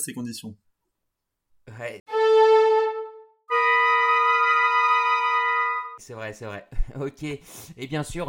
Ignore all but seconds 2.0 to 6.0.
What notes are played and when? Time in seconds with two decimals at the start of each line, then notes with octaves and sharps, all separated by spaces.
2.12 A4
3.51 A#4 B5 D#6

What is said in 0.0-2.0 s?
ces conditions. Ouais,